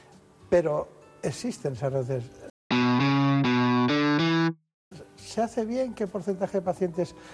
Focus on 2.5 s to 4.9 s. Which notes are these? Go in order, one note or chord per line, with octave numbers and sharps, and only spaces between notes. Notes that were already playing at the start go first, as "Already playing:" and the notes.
B2
C#3
B2
D3
E3